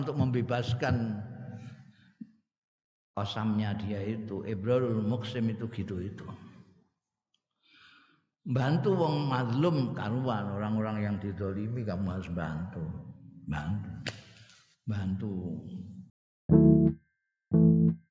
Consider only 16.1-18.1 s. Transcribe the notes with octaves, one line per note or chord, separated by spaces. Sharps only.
D#2 D#3 F#3 A3 E4
F#2 E3 A3